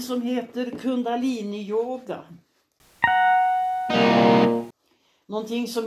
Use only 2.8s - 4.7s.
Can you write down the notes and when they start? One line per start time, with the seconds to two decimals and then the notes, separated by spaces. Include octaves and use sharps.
3.04 F#5 A#5
3.90 C2 A#2 A#3 D#4